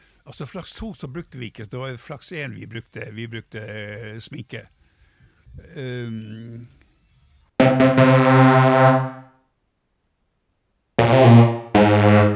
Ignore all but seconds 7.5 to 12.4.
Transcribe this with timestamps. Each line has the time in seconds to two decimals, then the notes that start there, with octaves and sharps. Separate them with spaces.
7.60 C3
7.80 C3
7.97 C3
10.99 A#2
11.12 C3
11.24 A#2
11.74 G#2